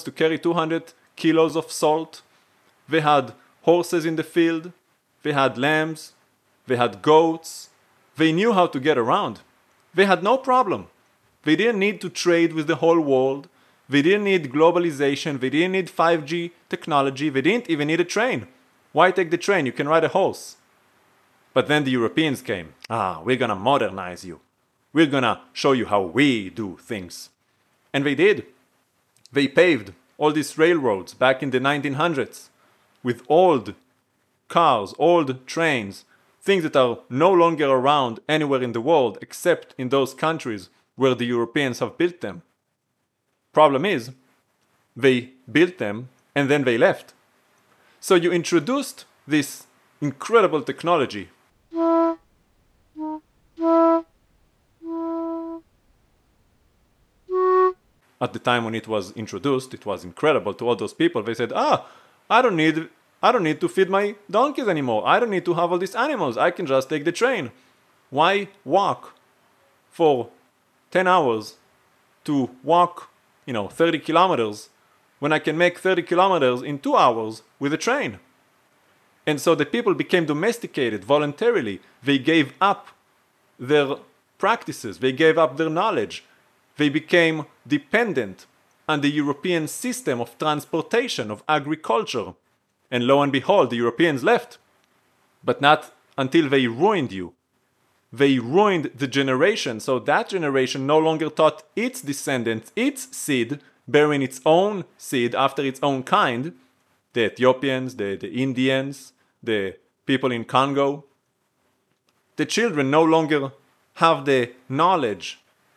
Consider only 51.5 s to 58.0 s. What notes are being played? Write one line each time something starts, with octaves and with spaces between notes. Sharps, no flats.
E4
D#4
E4
E4
F#4